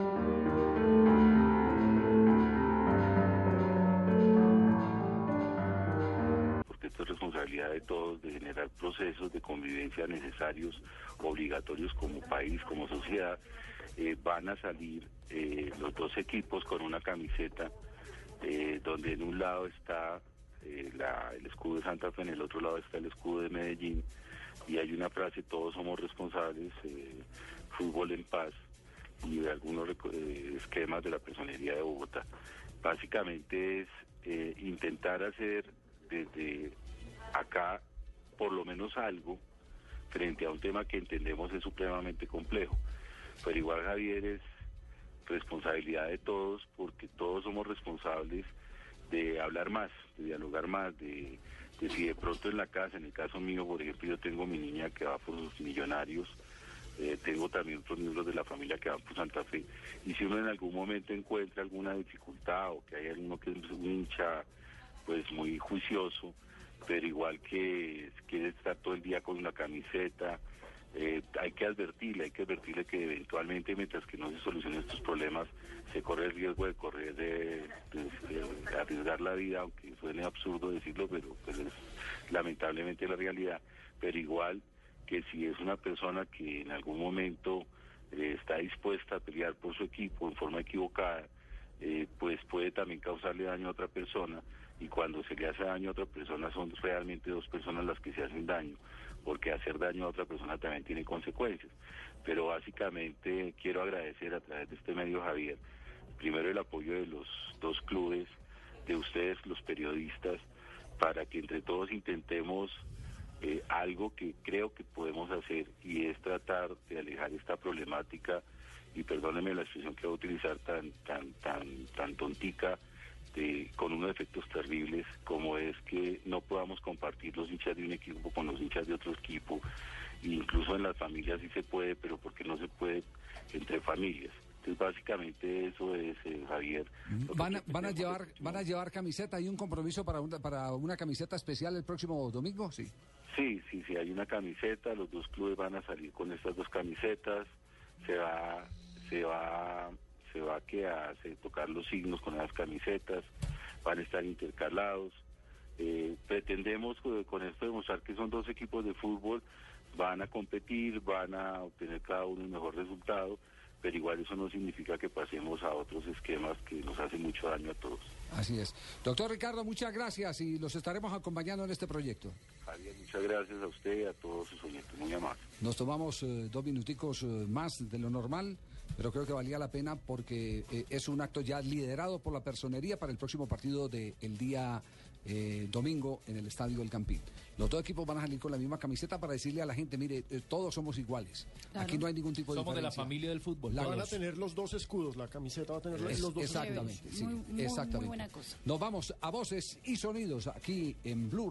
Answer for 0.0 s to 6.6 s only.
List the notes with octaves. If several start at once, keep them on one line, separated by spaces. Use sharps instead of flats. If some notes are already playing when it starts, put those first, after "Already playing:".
Already playing: G3
D#2
D#3
A3
D2
C3
A2
A3
D2
C3
G2
G2
F#3
F#3
A3
A1
A1
G3
D4
G2
D#3
D#2